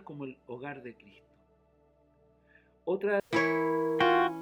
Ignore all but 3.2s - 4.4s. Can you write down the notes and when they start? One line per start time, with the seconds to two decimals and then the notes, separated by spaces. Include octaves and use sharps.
3.33 E3 E4 A#4 C#5
4.00 C#4 F4 F#4 G5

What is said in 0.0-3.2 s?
como el hogar de Cristo. Otra